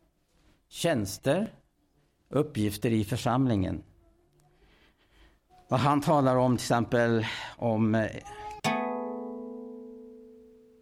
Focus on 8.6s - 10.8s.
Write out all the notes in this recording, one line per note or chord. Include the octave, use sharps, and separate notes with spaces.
A3 B3 G#4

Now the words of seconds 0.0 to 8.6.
tjänster, uppgifter i församlingen. Och han talar om till exempel om eh,